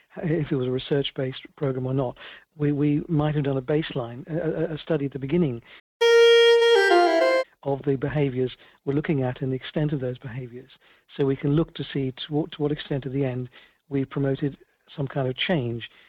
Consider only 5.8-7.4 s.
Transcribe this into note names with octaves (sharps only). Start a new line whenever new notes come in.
A#4
A#4
G4
F4
E4
C5